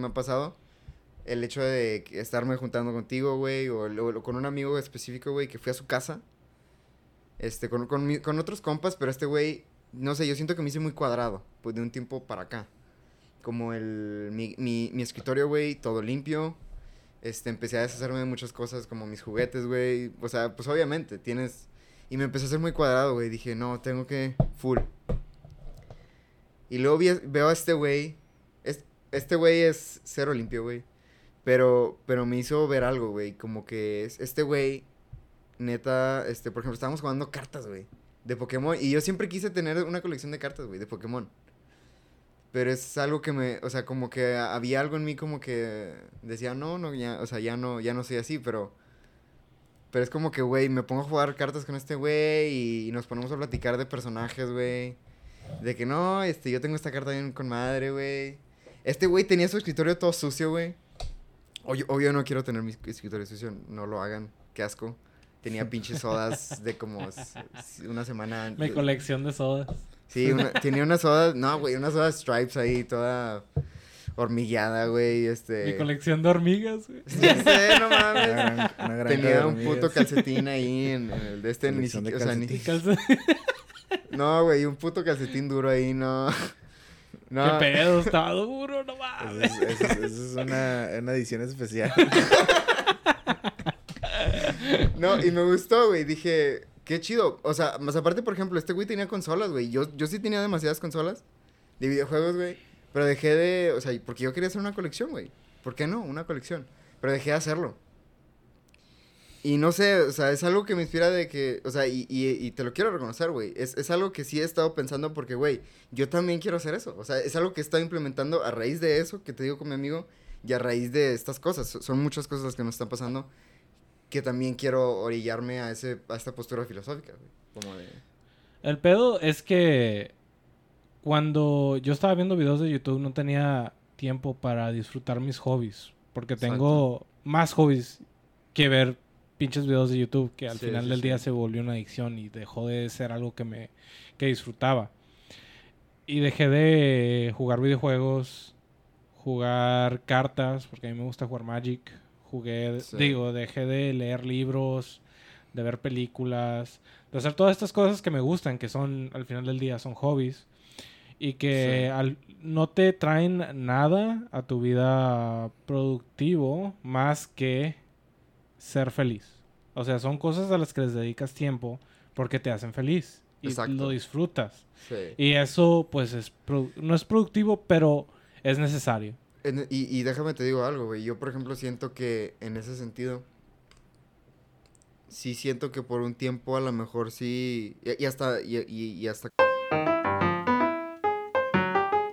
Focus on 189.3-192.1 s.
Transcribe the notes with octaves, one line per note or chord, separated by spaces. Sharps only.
C5
D#3
E4
G2
F3
B3
E4
G#4
C5
F#3
G4
G#4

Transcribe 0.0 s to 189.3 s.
me han pasado. El hecho de estarme juntando contigo, güey, o, o con un amigo específico, güey, que fui a su casa. Este, con, con, con otros compas, pero este güey, no sé, yo siento que me hice muy cuadrado, pues de un tiempo para acá. Como el, mi, mi, escritorio, güey, todo limpio. Este, empecé a deshacerme de muchas cosas, como mis juguetes, güey. O sea, pues obviamente, tienes... Y me empecé a hacer muy cuadrado, güey. Dije, no, tengo que... Full. Y luego veo a este güey. Es- este güey es cero limpio, güey. Pero, pero me hizo ver algo, güey. Como que es, este güey, neta, este, por ejemplo, estábamos jugando cartas, güey. De Pokémon. Y yo siempre quise tener una colección de cartas, güey, de Pokémon. Pero es algo que me, o sea, como que había algo en mí como que decía, no, no, ya, o sea, ya no, ya no soy así, pero... Pero es como que, güey, me pongo a jugar cartas con este güey y, nos ponemos a platicar de personajes, güey. De que no, este, yo tengo esta carta bien con madre, güey. Este güey tenía su escritorio todo sucio, güey. Obvio, obvio no quiero tener mi escritorio sucio, no lo hagan, qué asco. Tenía pinches sodas de como una semana Mi antes. colección de sodas. Sí, una- tenía una soda, no, güey, una soda Stripes ahí, toda hormigueada, güey, este... Mi colección de hormigas, güey. Ya sé, no Una mames. gran- una Tenía un puto calcetín ahí en, en el de este, ni siquiera, o sea, ni- No, güey, un puto calcetín duro ahí, no. No. ¿Qué pedo? Estaba duro, no Eso mames. es, eso es- eso es una, una edición especial. No, y me gustó, güey. Dije, qué chido. O sea, más aparte, por ejemplo, este güey tenía consolas, güey. Yo, yo sí tenía demasiadas consolas de videojuegos, güey. Pero dejé de. O sea, porque yo quería hacer una colección, güey. ¿Por qué no? Una colección. Pero dejé de hacerlo. Y no sé, o sea, es algo que me inspira de que. O sea, y, y, y te lo quiero reconocer, güey. Es, es algo que sí he estado pensando porque, güey, yo también quiero hacer eso. O sea, es algo que he estado implementando a raíz de eso que te digo con mi amigo. Y a raíz de estas cosas. So- Son muchas cosas las que nos están pasando que también quiero orillarme a ese a esta postura filosófica, güey. Como de El pedo es que cuando yo estaba viendo videos de YouTube no tenía tiempo para disfrutar mis hobbies. Porque tengo más hobbies que ver pinches videos de YouTube que al Sí, final sí, del sí. día se volvió una adicción y dejó de ser algo que me que disfrutaba. Y dejé de jugar videojuegos, jugar cartas, porque a mí me gusta jugar Magic. Jugué, Sí. digo, dejé de leer libros, de ver películas, de hacer todas estas cosas que me gustan, que son, al final del día, son hobbies. Y que Sí. al- no te traen nada a tu vida productivo más que ser feliz. O sea, son cosas a las que les dedicas tiempo porque te hacen feliz. Y Exacto. lo disfrutas. sí. Y eso, pues, es no es productivo, pero es necesario. Y, y déjame te digo algo, güey. Yo, por ejemplo, siento que en ese sentido sí siento que por un tiempo a lo mejor sí y, hasta y, y- hasta